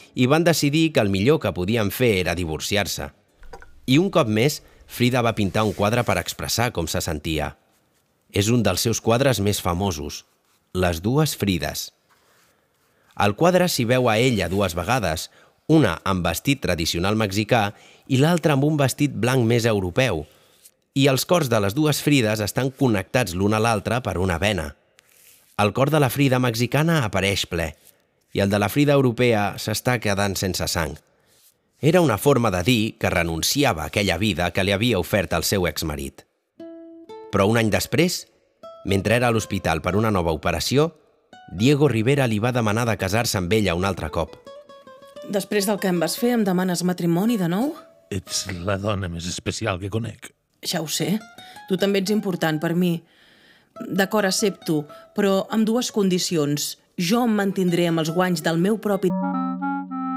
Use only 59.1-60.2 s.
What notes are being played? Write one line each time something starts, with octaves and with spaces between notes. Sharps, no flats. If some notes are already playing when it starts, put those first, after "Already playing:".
Already playing: F#3
C#4
C4
C#4
C4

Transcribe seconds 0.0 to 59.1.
i van decidir que el millor que podien fer era divorciar-se. I un cop més, Frida va pintar un quadre per expressar com se sentia. És un dels seus quadres més famosos, Les dues Frides. Al quadre s'hi veu a ella dues vegades, una amb vestit tradicional mexicà i l'altra amb un vestit blanc més europeu. I els cors de les dues Frides estan connectats l'una a l'altra per una vena. El cor de la Frida mexicana apareix ple i el de la Frida europea s'està quedant sense sang. Era una forma de dir que renunciava a aquella vida que li havia ofert el seu exmarit. Però un any després, mentre era a l'hospital per una nova operació, Diego Rivera li va demanar de casar-se amb ella un altre cop. Després del que em vas fer, em demanes matrimoni de nou? Ets la dona més especial que conec. Ja ho sé. Tu també ets important per mi. D'acord, accepto, però amb dues condicions. Jo em mantindré amb els guanys del meu propi